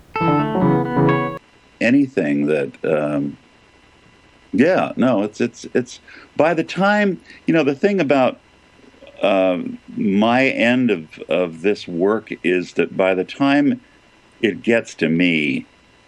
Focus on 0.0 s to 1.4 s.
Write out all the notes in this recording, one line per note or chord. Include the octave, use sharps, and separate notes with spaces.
E3 A4
D3
A3
F#3
C#3 E3 B3
B3
C#3 E3
C#5